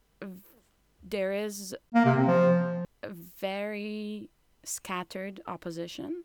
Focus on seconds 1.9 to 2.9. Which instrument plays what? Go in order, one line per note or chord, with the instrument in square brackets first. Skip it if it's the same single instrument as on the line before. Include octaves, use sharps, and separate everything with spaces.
[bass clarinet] A#3
C3
C4
F3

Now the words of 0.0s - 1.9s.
v- there is